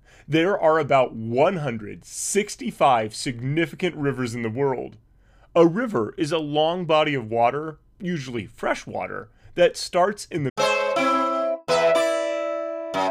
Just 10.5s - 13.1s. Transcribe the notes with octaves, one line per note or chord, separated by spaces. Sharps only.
G#3 C5 C#5
C4 E4
E2 B4 E5
E4 D5
F#2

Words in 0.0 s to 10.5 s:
There are about 165 significant rivers in the world. A river is a long body of water, usually fresh water, that starts in the